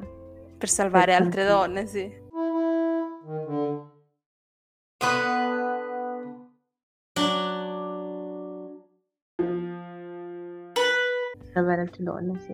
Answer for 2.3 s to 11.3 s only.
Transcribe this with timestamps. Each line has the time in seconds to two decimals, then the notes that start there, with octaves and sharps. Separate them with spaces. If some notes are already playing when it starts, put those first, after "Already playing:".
2.33 E4
2.51 E4
3.23 D#3
3.45 D3
5.01 D3 B3 B4
7.16 F#3 D4
9.39 F3
10.76 B4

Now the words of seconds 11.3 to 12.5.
Salvare altre donne, sì.